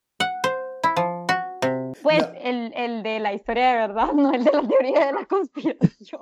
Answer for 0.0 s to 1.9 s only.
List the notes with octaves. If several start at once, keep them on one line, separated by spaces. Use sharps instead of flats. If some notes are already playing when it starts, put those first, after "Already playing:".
F#5
C5
E4
F3
F#4
C3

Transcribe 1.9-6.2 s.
Pues el, el, de la historia de verdad, no el de la teoría de la conspiración.